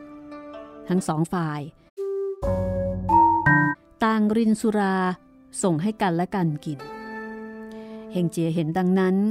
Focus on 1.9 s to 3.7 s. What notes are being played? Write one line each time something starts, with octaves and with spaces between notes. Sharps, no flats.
G4
G#1 F#2 C#5
E4 A5 A#5
D3 F3 D4 B5 G6 A#6